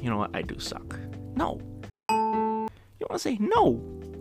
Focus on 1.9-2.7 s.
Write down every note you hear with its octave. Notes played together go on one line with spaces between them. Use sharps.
A3 A5
A3